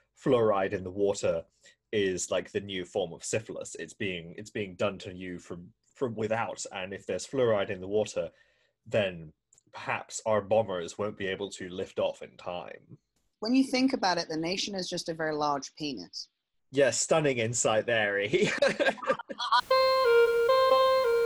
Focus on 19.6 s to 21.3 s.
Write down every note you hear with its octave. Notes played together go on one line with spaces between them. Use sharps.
C5
A#4
A#4
C5
C5
A#4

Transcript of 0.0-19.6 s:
fluoride in the water is like the new form of syphilis. It's being it's being done to you from from without, and if there's fluoride in the water, then perhaps our bombers won't be able to lift off in time. When you think about it, the nation is just a very large penis. Yeah, stunning insight there.